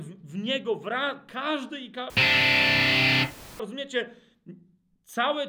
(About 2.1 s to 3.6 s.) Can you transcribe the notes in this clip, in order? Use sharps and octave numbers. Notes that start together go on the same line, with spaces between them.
C3 D4